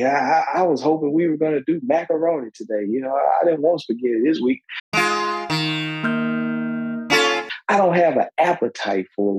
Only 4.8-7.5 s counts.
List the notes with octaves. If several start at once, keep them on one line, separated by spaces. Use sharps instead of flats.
G#3 F4
D#3
A#3 F6 G6
C#4 F4 A4